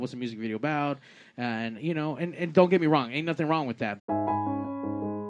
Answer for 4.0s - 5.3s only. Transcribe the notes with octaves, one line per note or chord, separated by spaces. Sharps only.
G#2 E5 G#5
G#2 G#5 B5
C#4
C#4
G#2
G#3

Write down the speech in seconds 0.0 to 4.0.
What's the music video about? And you know, and, and don't get me wrong, ain't nothing wrong with that.